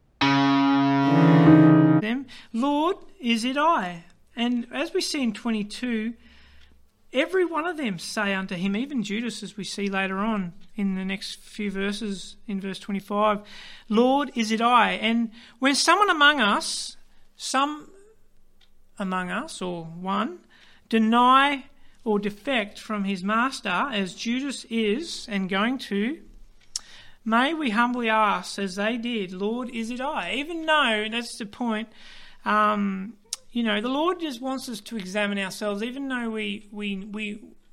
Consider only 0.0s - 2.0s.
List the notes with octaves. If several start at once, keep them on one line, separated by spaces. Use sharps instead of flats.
C#3
D3 E3
D#4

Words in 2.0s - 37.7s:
them, Lord, is it I? And as we see in 22, every one of them say unto him, even Judas, as we see later on in the next few verses, in verse 25, Lord, is it I? And when someone among us, some among us, or one, deny or defect from his master, as Judas is and going to, may we humbly ask, as they did, Lord, is it I? Even though, that's the point, um, you know, the Lord just wants us to examine ourselves, even though we, we, we,